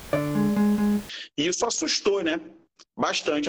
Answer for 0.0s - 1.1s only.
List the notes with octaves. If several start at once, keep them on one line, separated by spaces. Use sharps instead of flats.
D3 D5
G#3
G#3
G#3